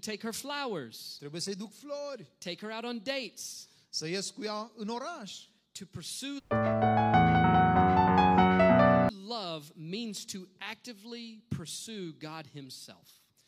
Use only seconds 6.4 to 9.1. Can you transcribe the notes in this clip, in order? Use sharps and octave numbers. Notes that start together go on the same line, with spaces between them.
A2 D5
E5
A2 F#5
G#5
E2 F#5
F#5
F#3
F#5
F#2 F#5
A5
F#2
G#5
F#3 F#5
E5
B2
D5